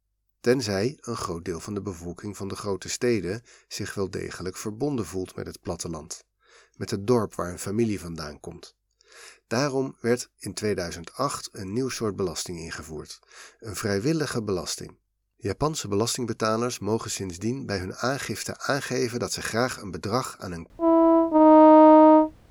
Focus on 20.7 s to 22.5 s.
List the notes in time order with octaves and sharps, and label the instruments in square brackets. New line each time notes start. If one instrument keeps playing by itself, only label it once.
[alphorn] E4
D#4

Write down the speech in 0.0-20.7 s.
Tenzij een groot deel van de bevolking van de grote steden zich wel degelijk verbonden voelt met het platteland, met het dorp waar een familie vandaan komt. Daarom werd in 2008 een nieuw soort belasting ingevoerd: een vrijwillige belasting. Japanse belastingbetalers mogen sindsdien bij hun aangifte aangeven dat ze graag een bedrag aan een